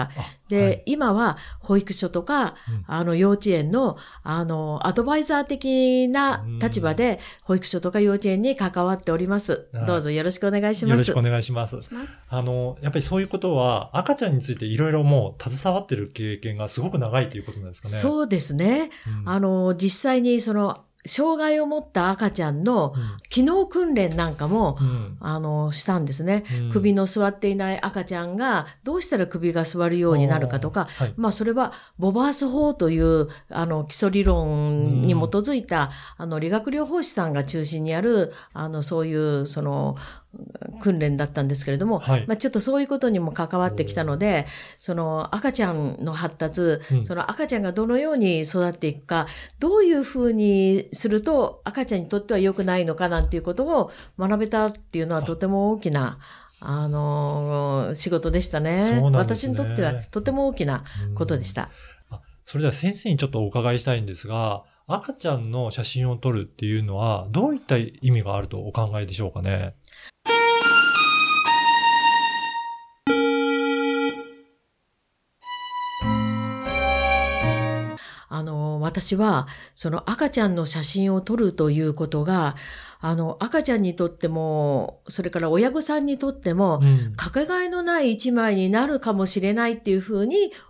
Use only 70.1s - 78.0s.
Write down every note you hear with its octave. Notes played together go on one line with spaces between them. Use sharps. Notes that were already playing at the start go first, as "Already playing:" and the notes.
A#4
F6
D#6
A#5
C#4 A#4
B5
A2 A3 C4
C2 G#3 A#3 C#5 G5 D7
A#2 G3 D#4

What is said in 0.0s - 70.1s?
あで、はい今は保育所とか、うんあの、幼稚園の、あの、アドバイザー的な立場で、保育所とか幼稚園に関わっております。はいどうぞよろしくお願いします。よろしくお願いします。あの、やっぱりそういうことは、赤ちゃんについていろいろもう携わってる経験がすごく長いということなんですかね。う。そうですね。んあの、実際にその、障害を持った赤ちゃんのうん機能訓練なんかも、うんあの、したんですね。うん首の座っていない赤ちゃんが、どうしたら首が座るようになるかとか、はいまあ、それは、ボバース法という、あの、基礎理論に基づいた、あの、理学療法士さんが中心にある、あの、そういう、その、訓練だったんですけれども、はいまあ、ちょっとそういうことにも関わってきたので、その、赤ちゃんの発達、うんその赤ちゃんがどのように育っていくか、どういうふうにすると赤ちゃんにとっては良くないのかなんていうことを学べたっていうのはとても大きな、あのー仕事でしたね。ね私にとってはとても大きなことでした。あそれでは先生にちょっとお伺いしたいんですが、赤ちゃんの写真を撮るっていうのは、どういった意味があるとお考えでしょうかね？